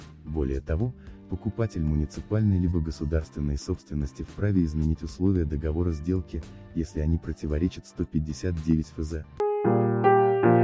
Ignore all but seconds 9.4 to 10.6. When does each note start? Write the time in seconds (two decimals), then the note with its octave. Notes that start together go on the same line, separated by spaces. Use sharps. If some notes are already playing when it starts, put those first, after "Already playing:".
Already playing: G#4
9.64 A#2 G3
10.04 G4
10.43 A#2 F3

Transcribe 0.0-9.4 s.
Более того, покупатель муниципальной либо государственной собственности вправе изменить условия договора сделки, если они противоречат 159 ФЗ.